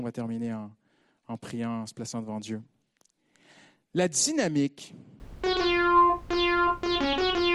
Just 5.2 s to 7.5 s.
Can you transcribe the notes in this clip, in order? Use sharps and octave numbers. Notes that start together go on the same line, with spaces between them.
F#4
F#4
F4
F4
F4
C#4
F#4
F4